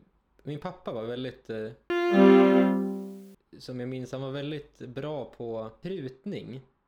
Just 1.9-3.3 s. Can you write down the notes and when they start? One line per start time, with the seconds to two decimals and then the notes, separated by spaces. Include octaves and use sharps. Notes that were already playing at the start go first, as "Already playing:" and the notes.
Already playing: F4
2.14 G3 C4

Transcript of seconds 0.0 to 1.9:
min pappa var väldigt, eh,